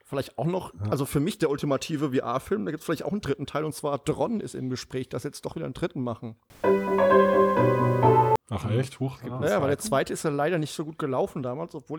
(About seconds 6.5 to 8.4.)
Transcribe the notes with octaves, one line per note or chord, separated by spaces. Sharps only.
G3 B4
G3
C#5
G3 C5
G3
B2 B4
B2
B2 A4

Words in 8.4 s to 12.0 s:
Ach echt? Huch, gibt Naja, weil der zweite ist ja leider nicht so gut gelaufen damals, obwohl